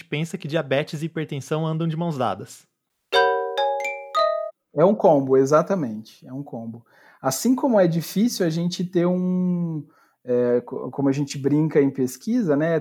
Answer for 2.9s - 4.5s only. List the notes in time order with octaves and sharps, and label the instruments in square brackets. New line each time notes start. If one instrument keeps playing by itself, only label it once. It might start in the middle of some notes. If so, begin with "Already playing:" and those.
[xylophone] G4 A#4 C#5 F#5 B5 G6
C#5 G#5
C7 D7
D#5 E5 D#6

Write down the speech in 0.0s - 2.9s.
pensa que diabetes e hipertensão andam de mãos dadas.